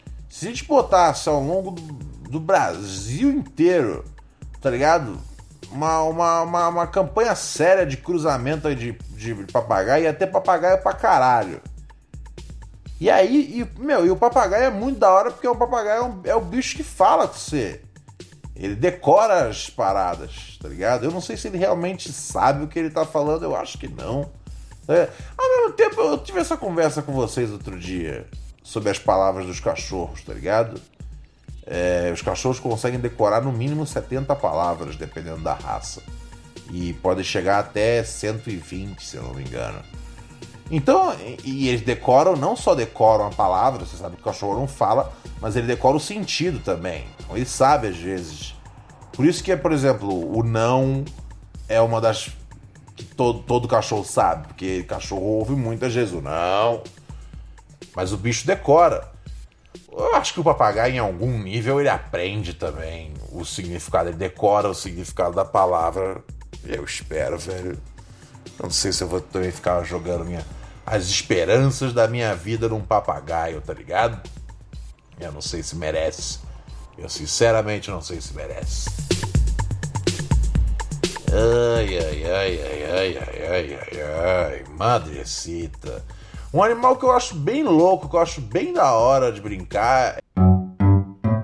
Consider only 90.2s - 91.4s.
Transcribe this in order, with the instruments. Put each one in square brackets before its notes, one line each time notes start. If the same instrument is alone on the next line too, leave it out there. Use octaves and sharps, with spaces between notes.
[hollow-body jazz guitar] F#2
G2
A2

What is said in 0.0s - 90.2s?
se a gente botasse ao longo do, do Brasil inteiro, tá ligado? Uma, uma, uma, uma, campanha séria de cruzamento de, de papagaio, ia ter papagaio pra caralho. E aí, e, meu, e o papagaio é muito da hora porque o papagaio é, é o bicho que fala com você. Ele decora as paradas, tá ligado? Eu não sei se ele realmente sabe o que ele tá falando, eu acho que não. É. Ao mesmo tempo, eu tive essa conversa com vocês outro dia sobre as palavras dos cachorros, tá ligado? É, os cachorros conseguem decorar no mínimo 70 palavras, dependendo da raça. E podem chegar até 120, se eu não me engano. Então, e eles decoram, não só decoram a palavra, você sabe que o cachorro não fala, mas ele decora o sentido também. Então ele sabe às vezes. Por isso que, por exemplo, o não é uma das que todo, todo cachorro sabe, porque cachorro ouve muitas vezes o não. Mas o bicho decora. Eu acho que o papagaio, em algum nível, ele aprende também o significado, ele decora o significado da palavra. Eu espero, velho. Não sei se eu vou também ficar jogando minha as esperanças da minha vida num papagaio, tá ligado? Eu não sei se merece. Eu sinceramente não sei se merece. Ai, ai, ai, ai, ai, ai, ai, ai, ai, madrecita. Um animal que eu acho bem louco, que eu acho bem da hora de brincar